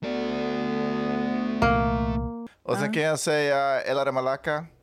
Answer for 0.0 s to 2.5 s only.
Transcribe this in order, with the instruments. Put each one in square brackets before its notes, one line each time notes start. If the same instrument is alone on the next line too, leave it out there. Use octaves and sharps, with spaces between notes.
[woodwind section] D2 B3 [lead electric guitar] A3 D5
[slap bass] C2 A#2 E3 [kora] A#3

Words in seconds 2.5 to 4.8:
Och sen kan jag säga Elare Malaka.